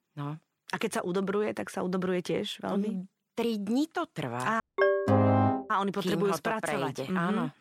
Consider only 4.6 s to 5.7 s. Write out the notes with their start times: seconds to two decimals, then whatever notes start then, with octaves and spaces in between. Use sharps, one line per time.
4.78 G4 D5
5.08 E2 G#2 G#3 C4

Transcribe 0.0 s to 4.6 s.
No. A keď sa udobruje, tak sa udobruje tiež veľmi? Mm, tri dní to trvá. Á,